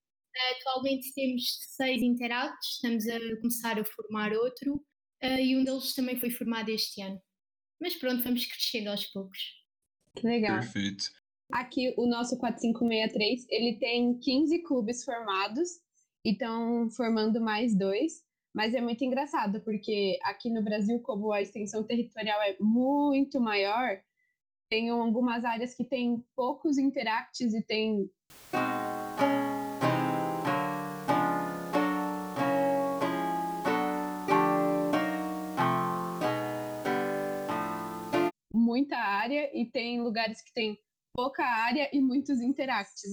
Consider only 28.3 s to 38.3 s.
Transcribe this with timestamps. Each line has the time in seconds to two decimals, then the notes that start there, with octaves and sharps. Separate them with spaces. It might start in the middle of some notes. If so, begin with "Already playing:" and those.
28.53 B2 G#3 C4 D#4 F#4
29.17 B2 G#3 C#4
29.81 C3 E3 G#3 C4 D#4
30.45 D3 F#3 A#3
31.08 C#3 F3 G#3 B3 D4
31.73 F#3 A#3 D4 F#4 A4
32.36 C#3 F#3 A#3 C#4 E4
33.01 F3 G#3 C#4 E4 G#4
33.65 F#3 B3 D4 F#4 A4
34.28 D3 F3 A3 D4 G4
34.93 F#3 A#3 D#4 F#4
35.57 C3 F3 A3
36.21 B2 G#3 B3 D#4
36.85 D3 G3 B3
37.48 A2 F3 A3
38.13 F3 A3 D4 F4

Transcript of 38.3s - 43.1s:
muita área, e tem lugares que tem pouca área e muitos interacts.